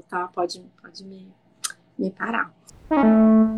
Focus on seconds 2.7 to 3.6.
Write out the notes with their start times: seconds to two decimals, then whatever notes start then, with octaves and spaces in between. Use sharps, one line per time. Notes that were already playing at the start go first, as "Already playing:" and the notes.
2.91 D#4
2.97 C#4
3.03 A3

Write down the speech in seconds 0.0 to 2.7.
tá? Pode, pode me, me parar.